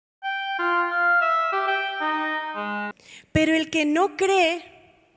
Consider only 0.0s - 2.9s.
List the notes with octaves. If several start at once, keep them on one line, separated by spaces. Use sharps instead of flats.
G5
F4
F5
E5
G4
G5
D#4
G#3